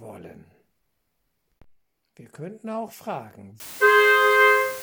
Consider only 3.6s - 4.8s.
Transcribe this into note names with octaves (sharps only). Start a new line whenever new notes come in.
G#4 C5